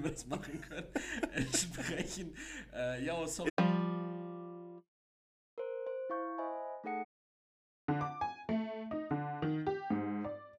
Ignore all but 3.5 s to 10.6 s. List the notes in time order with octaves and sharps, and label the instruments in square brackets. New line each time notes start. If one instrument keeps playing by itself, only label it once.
[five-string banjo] F3 G3
[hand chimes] A#4 C5
C5
E4 F5 C#6 G6
C5 D#5 E5 G#5 B5
A3 D#4 G#4 A4 F#5 C#7
[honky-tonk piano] D3
D6
G#5
A3
D#4
D3
D#3
G4
G#2
D5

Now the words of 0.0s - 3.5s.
wir das machen können. Entsprechend, äh, ja, sorry.